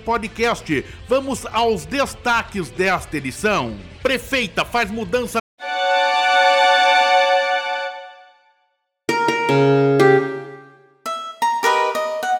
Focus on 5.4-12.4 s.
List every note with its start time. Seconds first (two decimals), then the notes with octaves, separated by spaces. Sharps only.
5.63 C#5 F#5 A5 D6 F#6
9.09 A#4
9.28 A#4
9.49 C#3
10.00 G4
11.06 E5
11.42 A#5
11.63 G4 A#4 B4 D#5
11.95 D#5
12.23 F#5